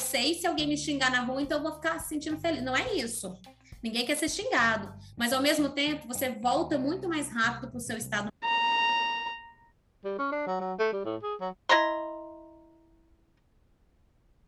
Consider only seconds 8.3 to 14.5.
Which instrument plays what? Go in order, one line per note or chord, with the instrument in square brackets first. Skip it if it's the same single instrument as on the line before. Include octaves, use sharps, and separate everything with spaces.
[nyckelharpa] A#5
[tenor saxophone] G3
C#4
D4
F#3
F#3
A3
G3
A2
G#4
F#3
[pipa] E4 D#5 A#5 C6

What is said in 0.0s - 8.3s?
sei, se alguém me xingar na rua, então eu vou ficar se sentindo feliz. Não é isso. Ninguém quer ser xingado, mas ao mesmo tempo você volta muito mais rápido para o seu estado